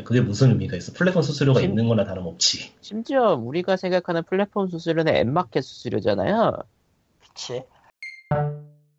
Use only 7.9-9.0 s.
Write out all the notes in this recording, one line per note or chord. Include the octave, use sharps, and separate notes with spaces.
C7
D3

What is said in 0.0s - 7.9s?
그게 무슨 의미가 있어? 플랫폼 수수료가 심- 있는 거나 다름없지. 심지어 우리가 생각하는 플랫폼 수수료는 앱마켓 수수료잖아요. 그치?